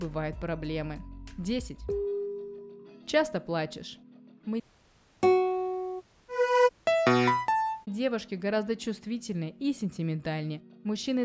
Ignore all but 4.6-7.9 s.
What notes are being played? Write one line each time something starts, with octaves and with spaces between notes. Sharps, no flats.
F#4
B4
E5
B2
B5
A5